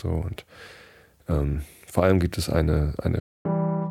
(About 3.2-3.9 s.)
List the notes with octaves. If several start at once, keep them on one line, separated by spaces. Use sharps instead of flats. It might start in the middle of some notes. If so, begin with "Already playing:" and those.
E3 G3